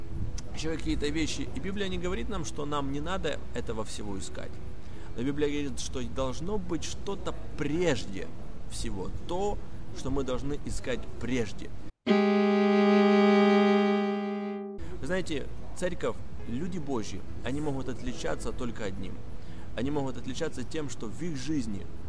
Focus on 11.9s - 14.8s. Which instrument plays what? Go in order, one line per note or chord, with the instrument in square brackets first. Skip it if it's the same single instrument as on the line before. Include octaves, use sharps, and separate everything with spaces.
[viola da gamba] G#3 G4